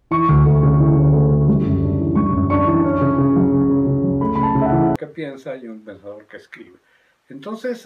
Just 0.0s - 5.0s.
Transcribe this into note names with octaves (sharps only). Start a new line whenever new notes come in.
E3 C#6
D2
A3
C#3
E3
D2
A3
C#3
G3
F#2
D4
E3
G3 C#6
F#2
D4 C#6
E3
C#4
C#3
C#3
F#3
C#4
C#3
C#3
F#3
A3 B5
C#3 B5
A5
C#3
E5
F#5
E3